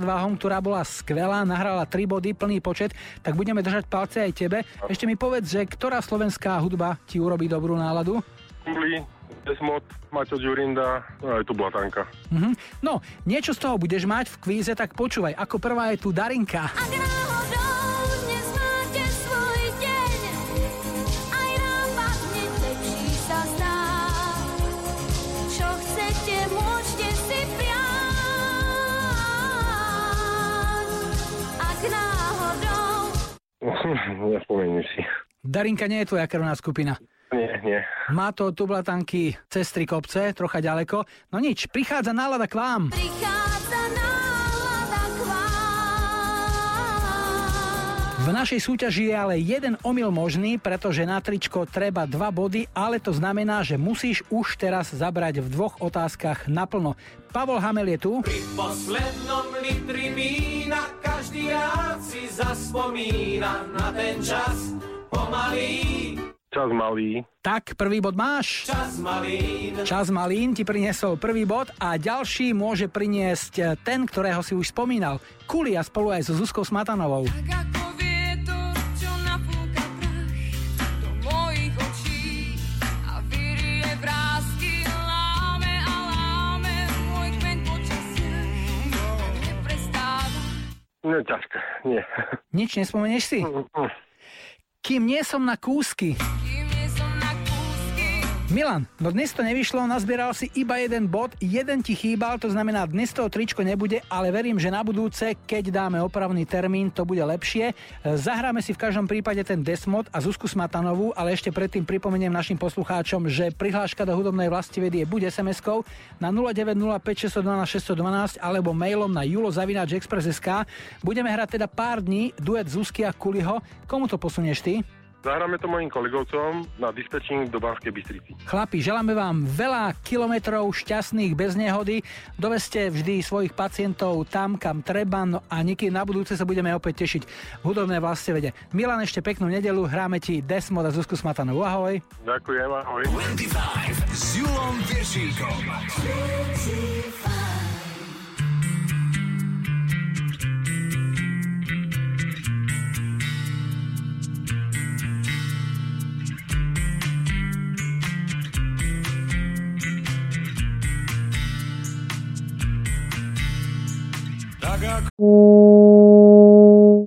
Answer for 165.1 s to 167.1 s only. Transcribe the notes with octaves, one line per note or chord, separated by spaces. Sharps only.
G#3